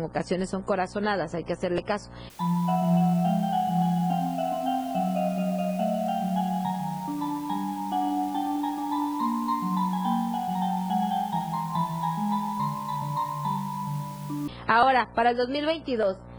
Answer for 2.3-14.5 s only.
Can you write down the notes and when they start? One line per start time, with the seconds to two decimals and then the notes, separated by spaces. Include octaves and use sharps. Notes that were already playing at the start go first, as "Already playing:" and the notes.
2.39 F3 A5 B5
2.68 E5 F#5
2.82 F3
2.97 E5 F#5
3.25 G#3 F5 G5
3.43 G5
3.52 F#5 G#5
3.67 F3
3.82 F#5 G#5
4.10 C4 F5 G5
4.38 E5 F#5
4.52 C4
4.66 F5 G5
4.95 F#3 E5 F#5
5.16 D#5 F5
5.37 F#3 D#5 F5
5.58 D#5 F5
5.79 A3 E5 F#5
6.08 F5 G5
6.22 F#3
6.36 F#5 G#5
6.65 D#3 G#5 A#5
7.08 D4
7.21 A5 B5
7.49 G3 G#5 A#5
7.92 D4 F#5 G#5
8.34 D4 G5 A5
8.63 G#5 A#5
8.78 D4
8.91 A5 B5
9.19 A#3 A#5 C6
9.48 A#5 C6
9.62 F#3
9.76 A5 B5
9.93 G#5
10.04 A#3 G5 A5
10.33 F#5 G#5
10.48 F#3
10.55 A#5
10.62 G5 A5
10.89 G#3 F#5 G#5
11.02 G#5
11.10 G5 A5
11.32 E3 G#5 A#5
11.53 A#5 C6
11.75 E3 A5 B5
12.03 G#5 A#5
12.17 G#3
12.32 A5 B5
12.59 D3 A#5 C6
12.88 A5 B5
13.02 D3
13.16 A#5 C6
13.45 G3 A5 B5
13.87 D3
14.30 D4